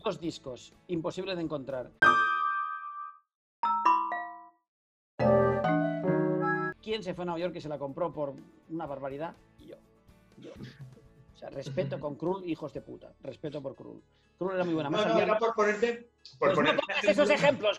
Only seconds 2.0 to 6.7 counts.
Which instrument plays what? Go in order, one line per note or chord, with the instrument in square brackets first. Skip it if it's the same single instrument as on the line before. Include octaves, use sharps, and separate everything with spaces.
[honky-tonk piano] D6 D#6 G6
[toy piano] A#5 E6
E4 B5 C6 D6
F5
[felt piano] E1 [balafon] A3 C5 F5 [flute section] G4 D5
[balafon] E3 D4 [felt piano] F#5
[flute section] E5
[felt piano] D#3 F#3 [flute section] C#5
[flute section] G#5 E6 G#6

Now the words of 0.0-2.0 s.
Dos discos, imposible de encontrar.